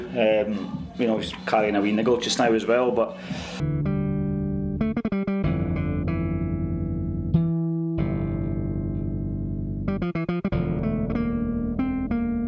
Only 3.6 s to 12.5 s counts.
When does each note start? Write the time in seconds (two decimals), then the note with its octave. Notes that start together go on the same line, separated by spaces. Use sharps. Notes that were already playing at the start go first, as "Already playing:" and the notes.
Already playing: E1 D2 D3 E3
3.85 G3
4.81 A3
4.97 A#3
5.05 A3
5.12 G3
5.27 G3
5.43 G1 F2 D3 E3
5.76 D3
6.07 E3
7.34 E3
7.97 G1 F2 C3
9.88 G3
10.02 F3
10.15 E3
10.29 F3
10.44 G3
10.52 E1 D2 D3 F3
10.83 A3
11.10 A3
11.15 A#3
11.79 C4
12.11 A#3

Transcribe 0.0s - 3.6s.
Um, you know, he's carrying a wee niggle just now as well, but